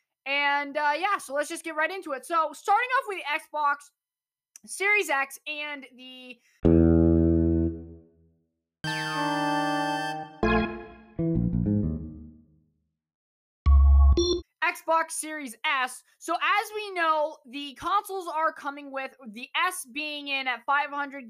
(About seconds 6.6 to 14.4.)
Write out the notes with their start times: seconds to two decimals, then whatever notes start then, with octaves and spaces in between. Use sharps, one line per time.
6.65 E2
8.84 D#3 A5 G6
9.15 D4
10.43 A#1 A3 F4 G#5
11.19 E3
11.35 A#1
11.53 A#1
11.66 G#2
11.83 D#2
13.66 C#2
14.17 F4